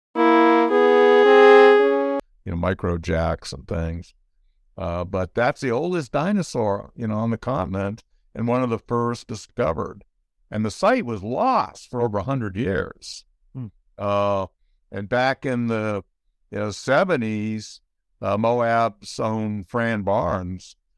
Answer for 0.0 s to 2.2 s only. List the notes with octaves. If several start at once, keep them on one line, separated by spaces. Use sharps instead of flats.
A#3 E4
B3 G#4
C4
C#4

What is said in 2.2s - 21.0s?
you know micro jacks and things. Uh, but that's the oldest dinosaur, you know, on the continent and one of the first discovered. And the site was lost for over 100 years. Hmm. Uh, and back in the you know, 70s, uh, Moab's own Fran Barnes,